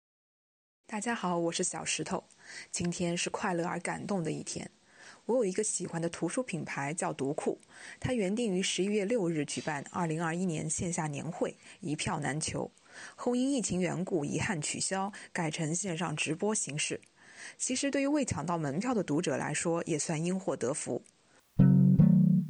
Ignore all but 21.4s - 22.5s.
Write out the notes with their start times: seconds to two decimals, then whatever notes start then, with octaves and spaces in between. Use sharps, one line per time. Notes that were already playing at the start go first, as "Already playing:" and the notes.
21.59 C#3 F#3 C4
21.99 D#3 F#3 A3